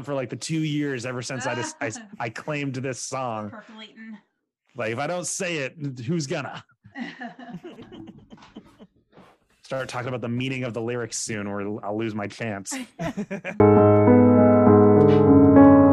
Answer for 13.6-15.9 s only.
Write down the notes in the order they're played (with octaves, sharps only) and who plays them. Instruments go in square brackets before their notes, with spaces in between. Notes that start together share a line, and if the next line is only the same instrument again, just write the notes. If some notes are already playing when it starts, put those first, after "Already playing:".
Already playing: [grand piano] G#2 G#3 A4
G#2
B3
G#3
G#2
D3
F#2
C#4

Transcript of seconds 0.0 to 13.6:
for like the two years ever since i just I, I claimed this song. Percolating. Like if i don't say it who's gonna start talking about the meaning of the lyrics soon, or I'll lose my chance.